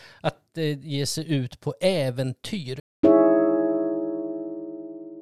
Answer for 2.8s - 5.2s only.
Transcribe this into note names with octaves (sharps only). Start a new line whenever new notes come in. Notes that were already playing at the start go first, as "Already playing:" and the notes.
D#4 E4 G#4 C#5 E5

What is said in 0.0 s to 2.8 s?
att eh, ge sig ut på äventyr.